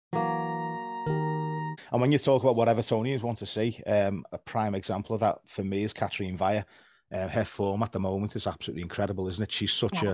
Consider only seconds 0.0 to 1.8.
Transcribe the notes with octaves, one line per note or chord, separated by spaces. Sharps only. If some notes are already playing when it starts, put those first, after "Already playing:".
E3 F#3 A#3 A#5
D#3 G4 A#4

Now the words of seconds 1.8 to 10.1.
And when you talk about what Evertonians want to see, um, a prime example of that for me is Katrine Veje. Uh, her form at the moment is absolutely incredible, isn't it? She's such yeah.